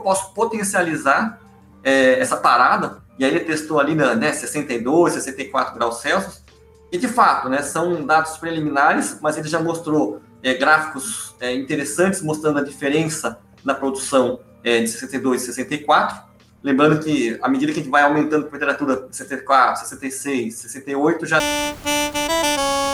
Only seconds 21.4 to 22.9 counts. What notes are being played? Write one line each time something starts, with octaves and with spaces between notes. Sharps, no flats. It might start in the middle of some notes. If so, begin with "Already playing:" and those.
Already playing: D4
D4
D4
E4
D4
C#4